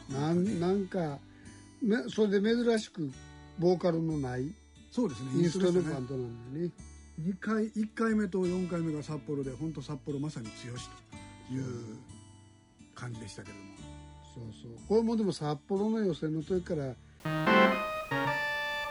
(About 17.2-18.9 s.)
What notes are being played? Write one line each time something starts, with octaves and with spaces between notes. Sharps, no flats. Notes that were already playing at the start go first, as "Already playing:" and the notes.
D#3
G3 A3 C4 E4 F#4 C5
D#5
C#3 A#4
D5 A5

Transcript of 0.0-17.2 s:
なんなんか、ね、それで珍しくボーカルのないそうですね。インストのバンドなんだよね。2回1回目と4回目が札幌で本当札幌まさに強し という感じでしたけども。そうそう。これもでも札幌の予選の時から